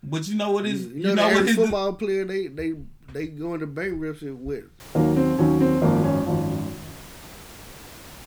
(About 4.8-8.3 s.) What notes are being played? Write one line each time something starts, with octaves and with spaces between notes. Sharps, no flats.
D#2 D#3 F#3 A#3
C4
D#2 D#3 F#3 C#4
C4
G#1 F#2 F3 A#3
C#4
G#1 F#2 F3